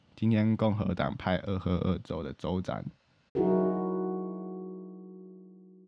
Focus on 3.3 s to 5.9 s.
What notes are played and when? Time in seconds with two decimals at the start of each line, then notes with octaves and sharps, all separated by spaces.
3.35 F#3 D#4 E4 F#4 G#4 A#4